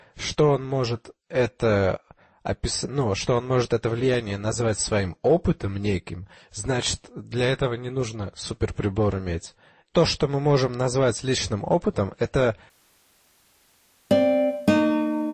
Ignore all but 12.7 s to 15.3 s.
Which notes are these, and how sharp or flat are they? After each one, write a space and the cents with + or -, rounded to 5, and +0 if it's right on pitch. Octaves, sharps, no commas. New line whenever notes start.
C4 +0 D5 +5
A#3 -35 D#4 -25